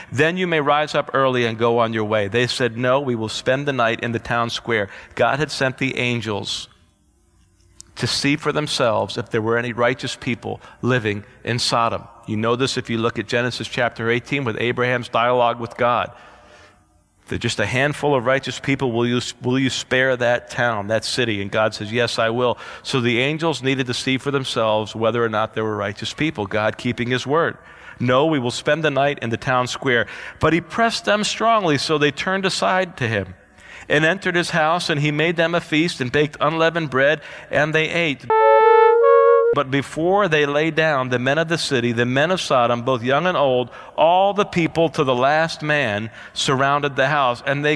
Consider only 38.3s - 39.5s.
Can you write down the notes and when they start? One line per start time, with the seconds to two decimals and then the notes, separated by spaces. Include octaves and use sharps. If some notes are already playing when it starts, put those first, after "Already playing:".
Already playing: A4
38.40 C#5
38.62 A#4
39.03 C#5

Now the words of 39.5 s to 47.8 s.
But before they lay down, the men of the city, the men of Sodom, both young and old, all the people to the last man surrounded the house, and they